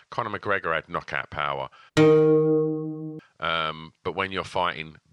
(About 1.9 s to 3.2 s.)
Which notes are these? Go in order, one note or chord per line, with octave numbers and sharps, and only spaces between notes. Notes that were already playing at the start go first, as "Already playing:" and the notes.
D#3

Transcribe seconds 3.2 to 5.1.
um, but when you're fighting